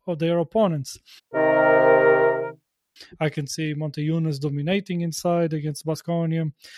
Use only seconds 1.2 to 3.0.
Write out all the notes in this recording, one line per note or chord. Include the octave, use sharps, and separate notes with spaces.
C3 D#3 A#4